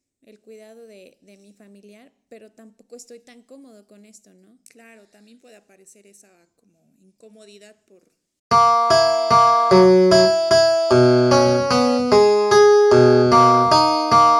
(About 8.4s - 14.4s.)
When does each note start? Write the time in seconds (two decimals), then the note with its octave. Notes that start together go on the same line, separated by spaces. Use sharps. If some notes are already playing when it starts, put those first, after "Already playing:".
8.51 A#3
8.91 E4
9.31 A#3
9.71 F#3
10.12 E4
10.51 E4
10.91 B2
11.31 C#4
11.71 B3
12.12 G#3
12.51 G#4
12.92 B2
13.32 A#3
13.72 D#4
14.12 A#3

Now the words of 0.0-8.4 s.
el cuidado de, de, mi familiar, pero tampoco estoy tan cómodo con esto, ¿no? Claro, también puede aparecer esa como incomodidad por,